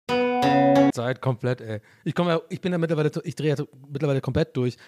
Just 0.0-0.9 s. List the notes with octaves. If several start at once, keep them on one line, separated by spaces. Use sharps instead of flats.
B3
C#3
C#4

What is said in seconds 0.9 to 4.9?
Zeit komplett, ey. Ich komme ja, ich bin ja mittlerweile, ich drehe ja mittlerweile komplett durch.